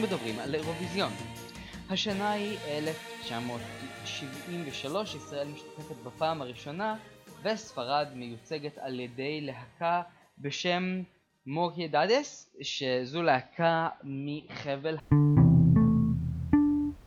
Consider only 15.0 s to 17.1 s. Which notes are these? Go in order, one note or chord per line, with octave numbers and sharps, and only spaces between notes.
D3
E1 E2 C3 E3
A3
D4